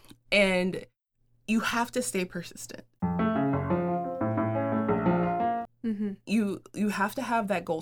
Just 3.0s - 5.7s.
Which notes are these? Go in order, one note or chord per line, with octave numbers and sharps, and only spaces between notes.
F2
A3
C#3
F#1
F3
F4
C4
A2
A2
C#4
A3
A#1
F3
F4
A#3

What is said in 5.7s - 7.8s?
Mm-hmm. you you have to have that goal.